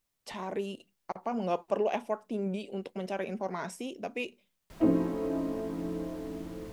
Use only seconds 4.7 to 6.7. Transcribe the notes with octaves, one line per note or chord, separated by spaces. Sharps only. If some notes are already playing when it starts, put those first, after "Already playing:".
F3 A3 C4 C#4 D#4 E4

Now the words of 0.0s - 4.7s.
cari apa nggak perlu effort tinggi untuk mencari informasi, tapi